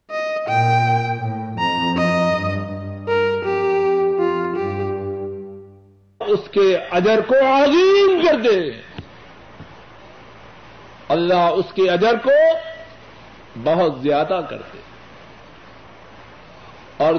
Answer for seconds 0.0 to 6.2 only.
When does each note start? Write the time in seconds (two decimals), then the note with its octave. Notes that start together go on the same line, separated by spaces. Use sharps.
0.11 D#5
0.48 A#2 G5
1.22 A2
1.59 F2 A#5
1.97 D#5
2.34 G2
2.70 G2
3.08 A#4
3.44 F2 G4
3.82 F2
4.19 F4
4.56 G2 G4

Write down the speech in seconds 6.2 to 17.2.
اس کے اجر کو عظیم کر دے۔ اللہ اس کے اجر کو بہت زیادہ کر دے۔ اور